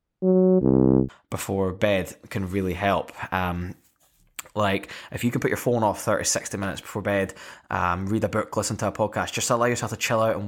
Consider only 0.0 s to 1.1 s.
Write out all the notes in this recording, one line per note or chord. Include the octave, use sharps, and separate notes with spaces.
F#3
C2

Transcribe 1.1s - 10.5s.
before bed can really help. Um, like if you can put your phone off 30, 60 minutes before bed, um, read a book, listen to a podcast, just allow yourself to chill out and